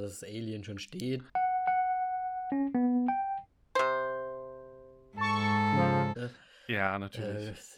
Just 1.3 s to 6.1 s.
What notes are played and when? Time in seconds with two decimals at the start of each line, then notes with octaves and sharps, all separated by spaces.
1.35 F#5
1.67 F#5
2.52 C#4
2.75 B3
3.08 G5
3.75 C3 C5
5.18 G#2 A4 A5 C#6
5.73 C#3 F3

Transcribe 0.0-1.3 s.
das Alien schon steht.